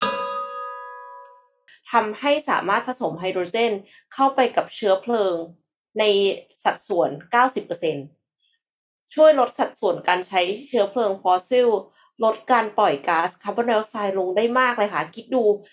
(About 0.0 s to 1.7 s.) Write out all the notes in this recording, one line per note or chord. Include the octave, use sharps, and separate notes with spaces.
B4 C#5 D#6